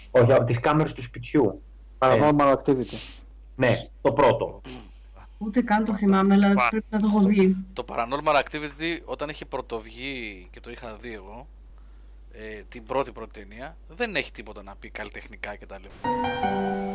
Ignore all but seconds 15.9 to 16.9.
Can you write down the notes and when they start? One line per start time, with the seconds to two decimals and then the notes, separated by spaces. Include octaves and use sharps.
16.04 B3 A#5
16.24 G5
16.43 G3 F#5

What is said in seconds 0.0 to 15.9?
όχι, από τις κάμερες του σπιτιού. Ε, Paranormal Activity. ναι, το πρώτο. Ούτε καν το θυμάμαι, αλλά Πα- πρέπει να το έχω δει. Το Paranormal Activity όταν είχε πρωτοβγεί και το είχα δει εγώ ε, την πρώτη πρώτη ταινία. Δεν έχει τίποτα να πει καλλιτεχνικά κτλ.